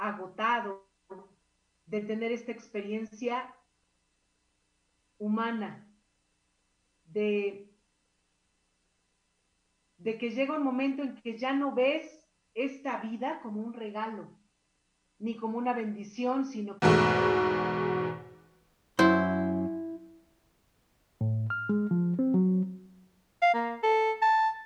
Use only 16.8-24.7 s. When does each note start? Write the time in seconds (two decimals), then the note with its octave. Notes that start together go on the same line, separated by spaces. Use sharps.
16.82 E2 G#2 B2 A3
18.99 F#2 E4 C5
21.21 A2
21.50 F6
21.69 G#3
21.91 F3
22.19 C4
22.34 F#3
23.42 F5
23.54 A#3
23.83 A4
24.22 A5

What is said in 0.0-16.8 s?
agotado de tener esta experiencia humana, de, de que llega un momento en que ya no ves esta vida como un regalo. ni como una bendición, sino